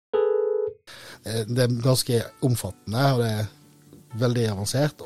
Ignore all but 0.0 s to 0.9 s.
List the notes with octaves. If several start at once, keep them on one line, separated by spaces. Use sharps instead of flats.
G#4 A4 B4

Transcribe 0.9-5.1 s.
Eh, det er ganske omfattende, og det er veldig avansert